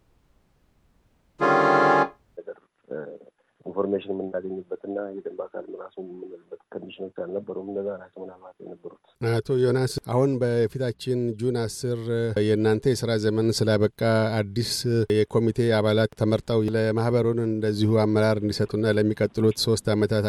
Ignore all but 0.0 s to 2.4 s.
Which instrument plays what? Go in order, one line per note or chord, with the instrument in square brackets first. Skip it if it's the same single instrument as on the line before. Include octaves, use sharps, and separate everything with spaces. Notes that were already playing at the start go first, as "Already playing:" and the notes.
[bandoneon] D3 D#3 G3 C#4 F4 G#4